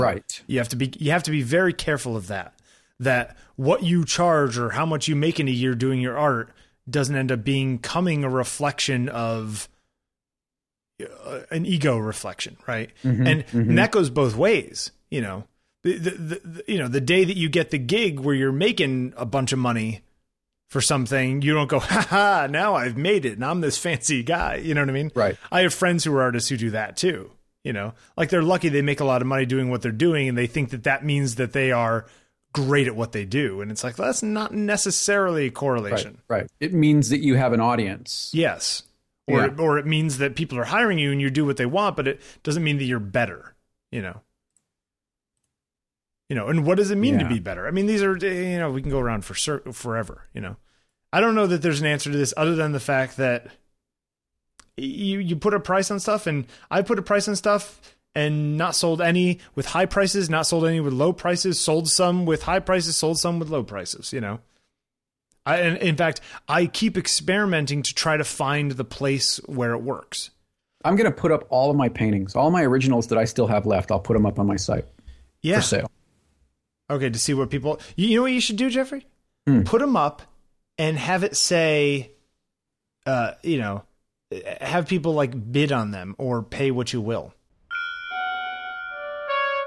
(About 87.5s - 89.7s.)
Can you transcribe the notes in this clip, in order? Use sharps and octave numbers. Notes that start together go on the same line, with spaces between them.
F6 F#6 D7
F#5
D5
C#5